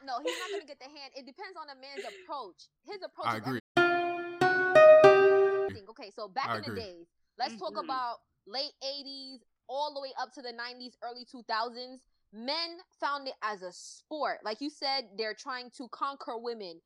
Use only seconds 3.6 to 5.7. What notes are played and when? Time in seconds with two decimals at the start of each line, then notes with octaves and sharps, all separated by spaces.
3.77 F4
4.41 F#4
4.75 D#5
5.04 G4